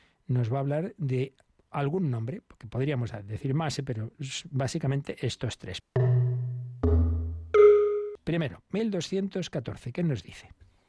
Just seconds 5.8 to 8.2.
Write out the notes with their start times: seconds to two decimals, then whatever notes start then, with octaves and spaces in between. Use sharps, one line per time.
5.96 B2
6.83 E2
7.54 G#4